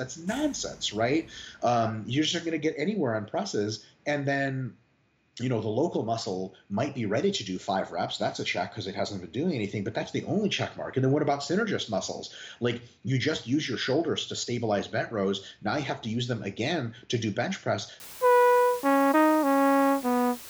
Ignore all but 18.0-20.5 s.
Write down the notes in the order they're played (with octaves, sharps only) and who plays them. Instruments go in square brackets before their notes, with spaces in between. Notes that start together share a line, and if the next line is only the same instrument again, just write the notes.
[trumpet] B4
C#4
D#4
C#4
B3